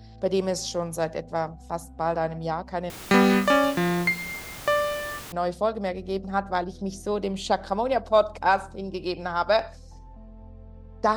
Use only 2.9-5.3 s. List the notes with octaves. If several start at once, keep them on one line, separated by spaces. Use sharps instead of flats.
G3 B3
C#4 D5
F3
C7
D5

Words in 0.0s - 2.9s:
bei dem es schon seit etwa fast bald einem Jahr keine